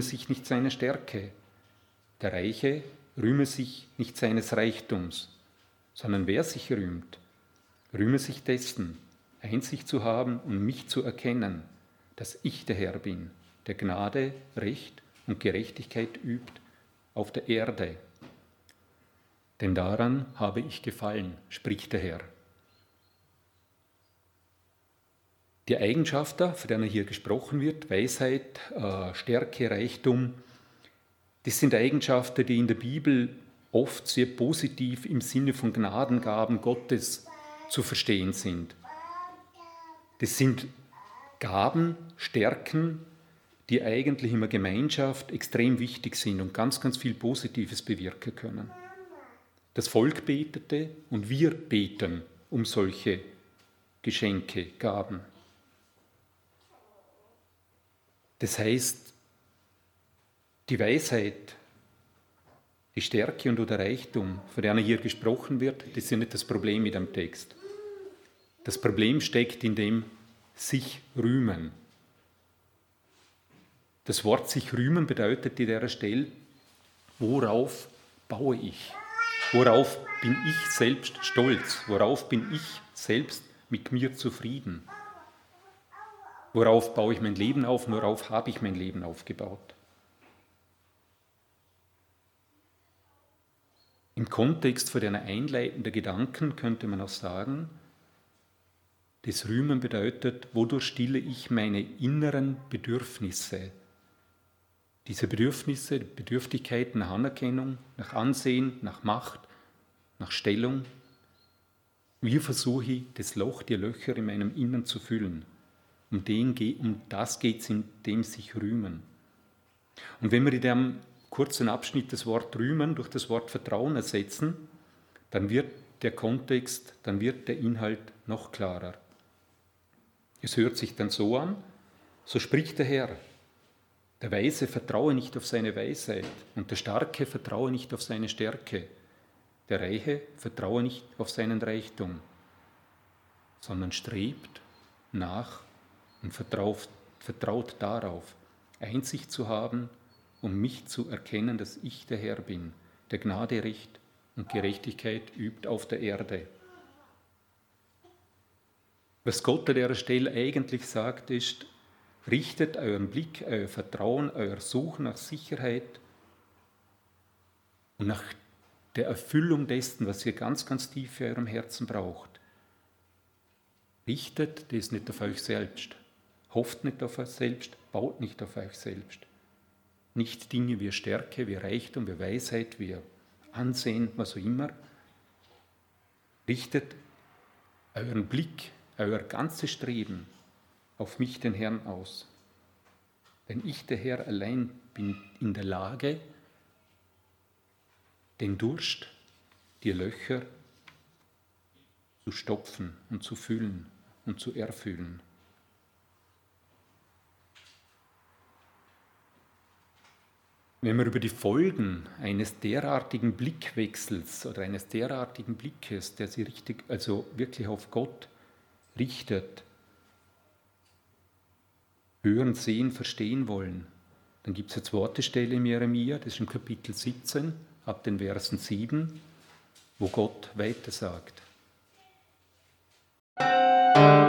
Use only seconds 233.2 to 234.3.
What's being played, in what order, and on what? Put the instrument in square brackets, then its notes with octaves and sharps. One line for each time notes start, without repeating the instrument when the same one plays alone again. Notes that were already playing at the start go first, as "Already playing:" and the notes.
[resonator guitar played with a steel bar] C4 [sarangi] F#5
[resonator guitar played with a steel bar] D3 G3 G#3